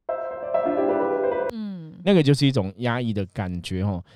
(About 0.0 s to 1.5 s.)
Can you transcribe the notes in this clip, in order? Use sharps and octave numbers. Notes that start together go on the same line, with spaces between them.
C5 E5
C5
D5
C5 E5
D4 F4
E4 G4
G4 B4
G4 B4
C5
B4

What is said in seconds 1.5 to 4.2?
嗯，那个就是一种压抑的感觉哦。